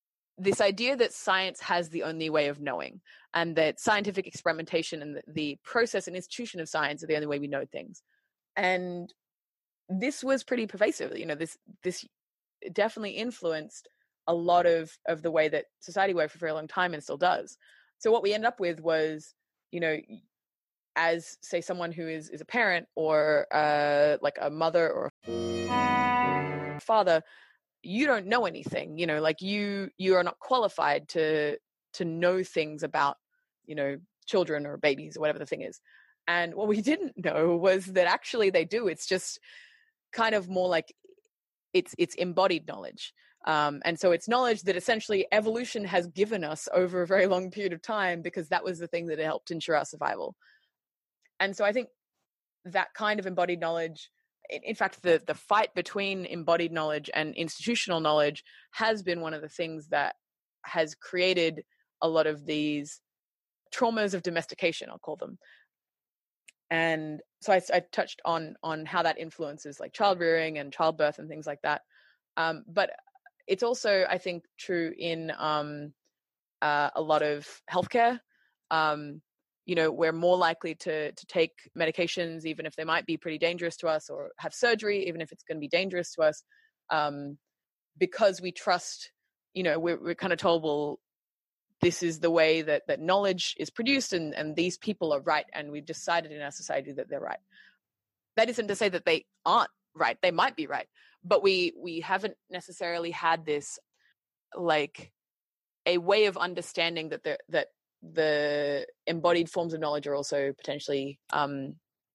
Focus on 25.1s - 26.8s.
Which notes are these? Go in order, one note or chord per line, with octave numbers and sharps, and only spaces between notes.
F#2 A#2 D#5
G#1 B3
F#2 D3